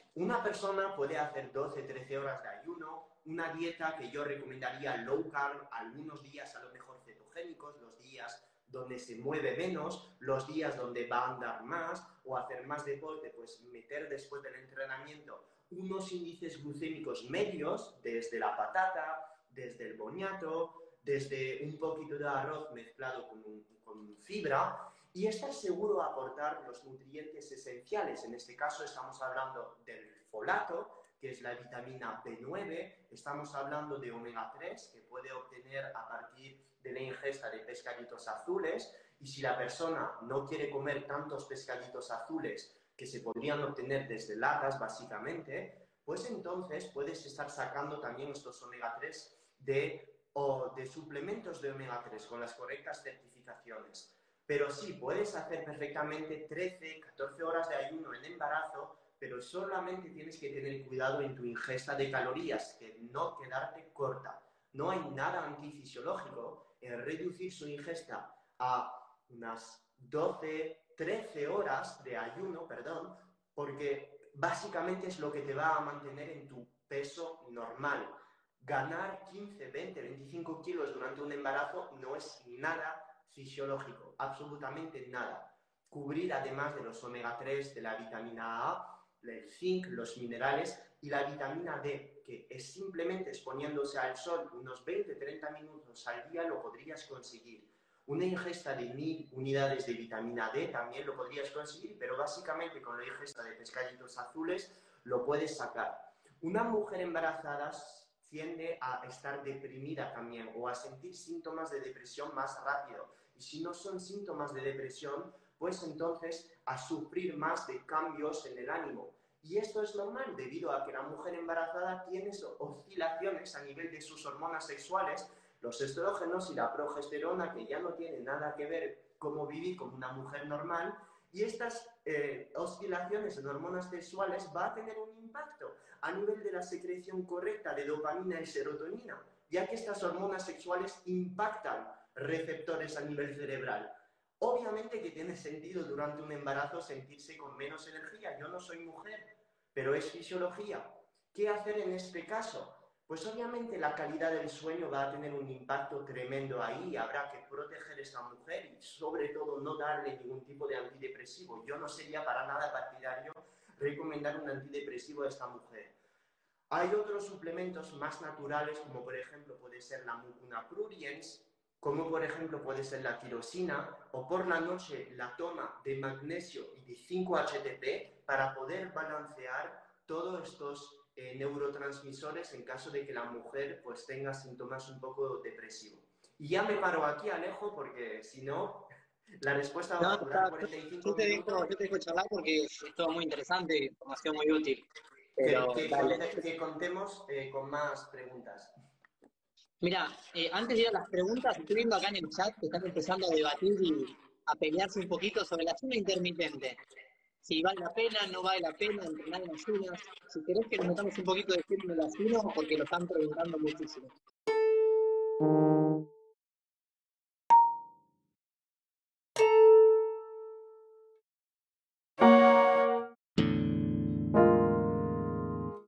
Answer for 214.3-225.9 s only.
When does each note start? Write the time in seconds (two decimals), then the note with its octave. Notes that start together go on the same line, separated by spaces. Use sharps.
214.47 A4
215.41 D#3 E3 G4
217.50 A#5
219.36 A4 A#5
222.21 A#3 A#4 C#5 F#5
223.38 E2 A2 D3
224.34 G#3 A#3 F4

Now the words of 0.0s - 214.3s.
una persona puede hacer 12, 13 horas de ayuno, una dieta que yo recomendaría low carb, algunos días a lo mejor cetogénicos, los días donde se mueve menos, los días donde va a andar más o hacer más deporte, pues meter después del entrenamiento unos índices glucémicos medios desde la patata, desde el boniato, desde un poquito de arroz mezclado con, con fibra y estar seguro aportar los nutrientes esenciales. En este caso estamos hablando del folato, que es la vitamina B9, estamos hablando de omega 3, que puede obtener a partir de la ingesta de pescaditos azules, y si la persona no quiere comer tantos pescaditos azules que se podrían obtener desde latas, básicamente, pues entonces puedes estar sacando también estos omega 3 de, o de suplementos de omega 3 con las correctas certificaciones. Pero sí, puedes hacer perfectamente 13, 14 horas de ayuno en embarazo, pero solamente tienes que tener cuidado en tu ingesta de calorías, que no quedarte corta. No hay nada antifisiológico en reducir su ingesta a unas 12, 13 horas de ayuno, perdón, porque básicamente es lo que te va a mantener en tu peso normal ganar 15, 20, 25 kilos durante un embarazo no es nada fisiológico, absolutamente nada. Cubrir además de los omega 3, de la vitamina A, el zinc, los minerales y la vitamina D, que es simplemente exponiéndose al sol unos 20-30 minutos al día lo podrías conseguir. Una ingesta de 1000 unidades de vitamina D también lo podrías conseguir, pero básicamente con la ingesta de pescaditos azules lo puedes sacar. Una mujer embarazada tiende a estar deprimida también o a sentir síntomas de depresión más rápido. Y si no son síntomas de depresión, pues entonces a sufrir más de cambios en el ánimo. Y esto es normal debido a que la mujer embarazada tiene oscilaciones a nivel de sus hormonas sexuales, los estrógenos y la progesterona, que ya no tienen nada que ver cómo vivir como una mujer normal y estas eh, oscilaciones en hormonas sexuales va a tener un impacto a nivel de la secreción correcta de dopamina y serotonina, ya que estas hormonas sexuales impactan receptores a nivel cerebral. Obviamente que tiene sentido durante un embarazo sentirse con menos energía. Yo no soy mujer, pero es fisiología. ¿Qué hacer en este caso? Pues obviamente la calidad del sueño va a tener un impacto tremendo ahí. Habrá que proteger a esta mujer y sobre todo no darle ningún tipo de antidepresivo. Yo no sería para nada partidario recomendar un antidepresivo a esta mujer. Hay otros suplementos más naturales, como por ejemplo puede ser la mucuna pruriens, como por ejemplo puede ser la tirosina, o por la noche la toma de magnesio y de 5-HTP para poder balancear todos estos eh, neurotransmisores en caso de que la mujer pues tenga síntomas un poco depresivos. Y ya me paro aquí, Alejo, porque si no, la respuesta va a durar 45 yo te Dejo, yo te dejo charlar porque es todo muy interesante, información muy útil. que, contemos eh, con más preguntas. Mira, eh, antes de ir a las preguntas, estoy viendo acá en el chat que están empezando a debatir y a pelearse un poquito sobre la zona intermitente. Si vale la pena, no vale la pena entrenar en ayunas. Si querés que nos metamos un poquito de tiempo en ayuno, porque lo están preguntando muchísimo.